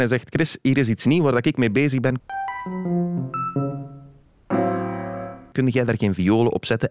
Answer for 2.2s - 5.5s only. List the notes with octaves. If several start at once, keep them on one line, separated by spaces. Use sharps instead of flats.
G5
B5
F#3
F3
C3
E6
C#3
A1 F#3 C4 E4 F5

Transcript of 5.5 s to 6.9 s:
Kun jij daar geen violen op zetten?